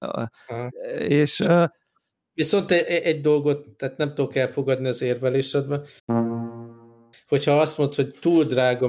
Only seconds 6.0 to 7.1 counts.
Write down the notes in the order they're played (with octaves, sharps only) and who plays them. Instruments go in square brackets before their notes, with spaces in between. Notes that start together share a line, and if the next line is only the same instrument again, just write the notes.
[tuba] A#2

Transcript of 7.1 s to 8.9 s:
hogyha azt mondod, hogy túl drága